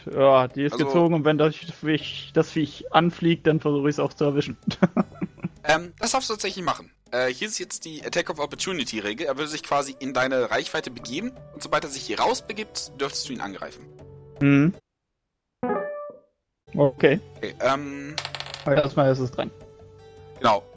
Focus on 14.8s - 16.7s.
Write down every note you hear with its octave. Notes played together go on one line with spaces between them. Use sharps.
B3
G#4
D5